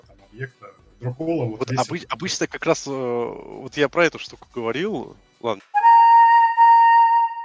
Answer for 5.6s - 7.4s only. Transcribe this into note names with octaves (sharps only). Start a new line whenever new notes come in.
G#5
A#5
A#5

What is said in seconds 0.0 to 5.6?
там объекта Дропола. Вот, вот обы- обычно как раз, э, вот я про эту штуку говорил, ладно,